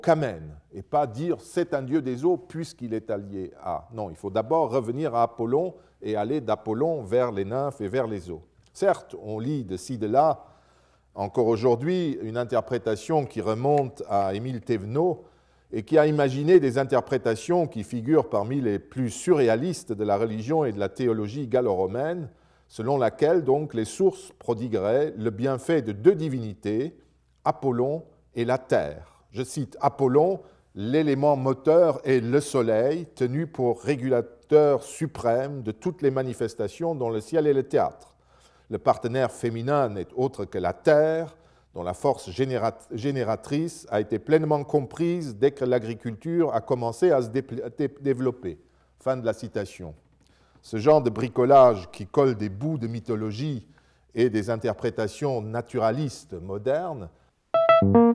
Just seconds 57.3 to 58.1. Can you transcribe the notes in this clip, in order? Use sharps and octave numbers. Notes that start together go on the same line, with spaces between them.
E5
E5
G2
A#3